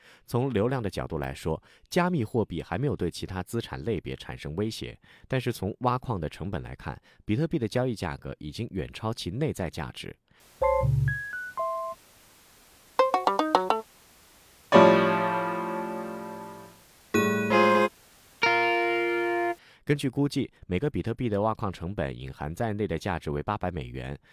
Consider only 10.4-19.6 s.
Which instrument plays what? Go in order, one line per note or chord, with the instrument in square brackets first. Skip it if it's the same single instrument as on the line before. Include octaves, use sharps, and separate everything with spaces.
[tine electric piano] B1 C5 C#5 A5 C6 C7
C#2 A#2 C#3
G#6
F#6
E5 C6
[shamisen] C5
F#4
G3
D#4
F#3
A3
[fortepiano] A2 F3 G3 C#4 C#5 D5
[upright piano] A2 G3 [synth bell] G#4 F#6 D#7
[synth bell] G#3 [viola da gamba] F4 G#4 [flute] C5
[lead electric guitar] F4 A#4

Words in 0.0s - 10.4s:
从流量的角度来说，加密货币还没有对其他资产类别产生威胁。但是从挖矿的成本来看，比特币的交易价格已经远超其内在价值。